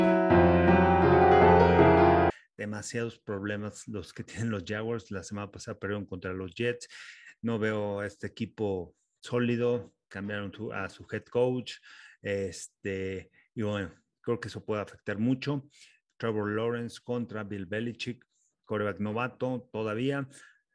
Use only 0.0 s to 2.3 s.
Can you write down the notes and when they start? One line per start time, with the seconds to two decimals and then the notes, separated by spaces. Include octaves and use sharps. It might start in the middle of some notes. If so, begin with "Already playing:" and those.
Already playing: F#3 E4
0.30 F2 F4
0.67 F#3 G4
1.02 C#3 F4
1.12 F#4
1.21 G4
1.31 G#4
1.41 F2 A4
1.60 A#4
1.79 C#3 E4
1.97 F4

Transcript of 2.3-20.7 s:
demasiados problemas los que tienen los Jaguars. La semana pasada perdieron contra los Jets no veo este equipo sólido, cambiaron a su head coach, este, y bueno, creo que eso puede afectar mucho. Trevor Lawrence contra Bill Belichick, coreback novato todavía.